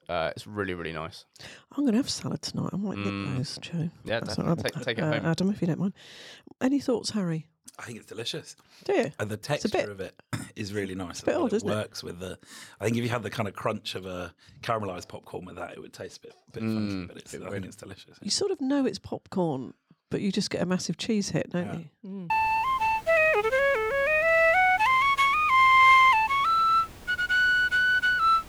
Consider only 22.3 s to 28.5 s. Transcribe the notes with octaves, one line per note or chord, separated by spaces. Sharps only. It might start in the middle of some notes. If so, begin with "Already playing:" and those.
Already playing: A5
C6
A5
E5
D#5
G#4
A4
C5
C#5
A4
C#5
D#5
E5
F#5
A5
C6
C#6
C#6
D#6
C6
A5
C#6
E6
F#6
F#6
F#6
F#6
F#6
E6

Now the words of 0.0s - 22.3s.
Uh, it's really really nice. I'm going to have salad tonight. I might get those, Joe. Mm. Yeah, That's definitely. all right. Take- take it Uh, home. Adam, if you don't mind. Any thoughts, Harry? I think it's delicious. Do you? And the texture bit- of it is really nice. bit and odd, it isn't it? works with the. I think if you had the kind of crunch of a caramelized popcorn with that, it would taste a bit, bit Mm, funky. But it's, I think it's delicious. You sort of know it's popcorn, but you just get a massive cheese hit, don't you?